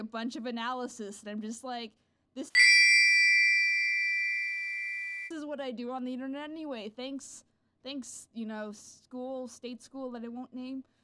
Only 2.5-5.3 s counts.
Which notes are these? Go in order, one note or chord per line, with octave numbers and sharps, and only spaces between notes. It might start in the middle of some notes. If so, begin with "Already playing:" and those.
B6 C7 D7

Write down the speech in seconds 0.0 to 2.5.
a bunch of analysis, and I'm just like, this